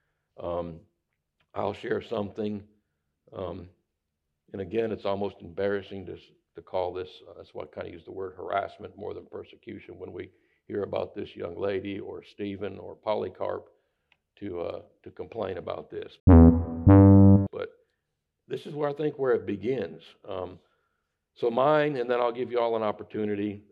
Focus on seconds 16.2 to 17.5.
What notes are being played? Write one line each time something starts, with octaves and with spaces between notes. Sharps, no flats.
F#2
E2
G2